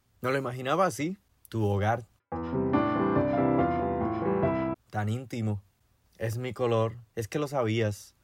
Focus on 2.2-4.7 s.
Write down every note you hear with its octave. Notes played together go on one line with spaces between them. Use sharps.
E2
C3 G3
A2 D4 D5
E3 G3 C4 C5
C2 D4 D5
F5
C3 E3 G3 E4 E5
E2 F4 F5
E3 G3
A2
E3 G3
C2 E4 E5